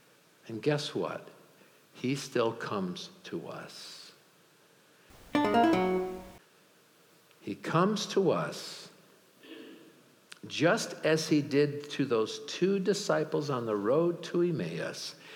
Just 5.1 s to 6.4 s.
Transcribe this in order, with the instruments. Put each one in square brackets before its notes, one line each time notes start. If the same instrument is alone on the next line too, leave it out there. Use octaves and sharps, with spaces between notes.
[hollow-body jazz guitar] D4
G#3
A#3
E4
F#3